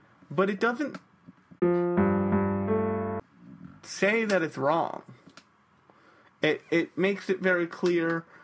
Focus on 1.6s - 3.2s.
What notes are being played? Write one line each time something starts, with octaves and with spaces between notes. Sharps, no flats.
F3
G2
G2
A3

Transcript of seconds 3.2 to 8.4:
say that it's wrong. It it makes it very clear